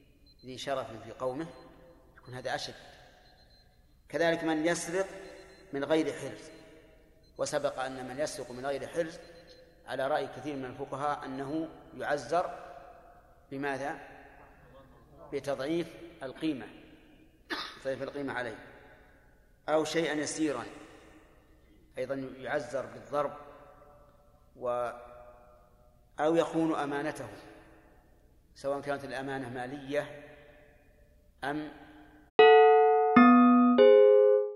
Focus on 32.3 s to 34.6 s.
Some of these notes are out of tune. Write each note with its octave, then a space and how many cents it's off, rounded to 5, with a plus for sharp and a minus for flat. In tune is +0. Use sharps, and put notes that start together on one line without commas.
A4 +0 F#5 -20
B3 -5 D#6 +0
G#4 +0 C5 +0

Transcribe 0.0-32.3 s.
ذي شرف في قومه يكون هذا أشد. كذلك من يسرق من غير حرز وسبق أن من يسرق من غير حرز على رأي كثير من الفقهاء أنه يعزر بماذا؟ بتضعيف القيمة تضعيف القيمة عليه. أو شيئا يسيرا أيضا يعزر بالضرب. و أو يخون أمانته سواء كانت الأمانة مالية أم